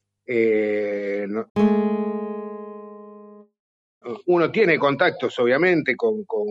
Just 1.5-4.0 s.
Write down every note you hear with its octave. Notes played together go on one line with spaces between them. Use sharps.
G#3 A3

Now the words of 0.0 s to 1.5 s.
eh,